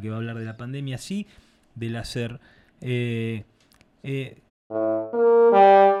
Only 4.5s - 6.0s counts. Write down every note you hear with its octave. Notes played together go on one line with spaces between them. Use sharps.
A2
A#3
G3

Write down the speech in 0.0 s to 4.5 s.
que va a hablar de la pandemia, sí del hacer. Eh,